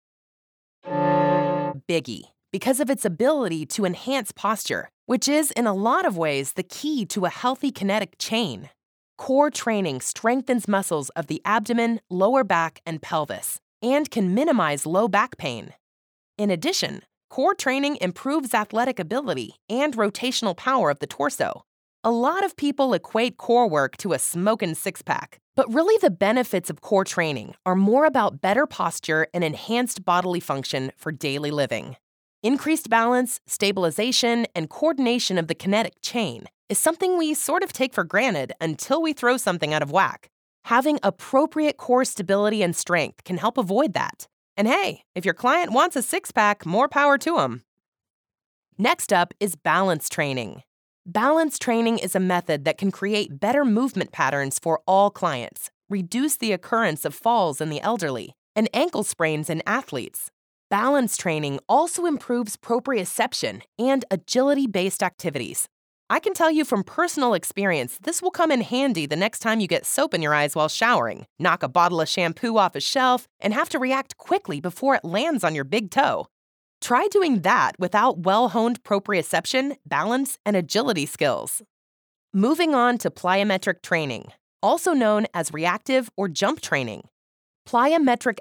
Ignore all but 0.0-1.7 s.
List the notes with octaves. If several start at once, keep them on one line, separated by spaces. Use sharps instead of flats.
D3 F3 A4 C#5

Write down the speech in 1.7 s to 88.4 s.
biggie because of its ability to enhance posture, which is, in a lot of ways, the key to a healthy kinetic chain. Core training strengthens muscles of the abdomen, lower back, and pelvis, and can minimize low back pain. In addition, core training improves athletic ability and rotational power of the torso. A lot of people equate core work to a smoking six pack, but really the benefits of core training are more about better posture and enhanced bodily function for daily living. Increased balance, stabilization, and coordination of the kinetic chain is something we sort of take for granted until we throw something out of whack. Having appropriate core stability and strength can help avoid that. And hey, if your client wants a six pack, more power to them. Next up is balance training. Balance training is a method that can create better movement patterns for all clients, reduce the occurrence of falls in the elderly, and ankle sprains in athletes. Balance training also improves proprioception and agility based activities. I can tell you from personal experience, this will come in handy the next time you get soap in your eyes while showering, knock a bottle of shampoo off a shelf, and have to react quickly before it lands on your big toe. Try doing that without well honed proprioception, balance, and agility skills. Moving on to plyometric training, also known as reactive or jump training. Plyometric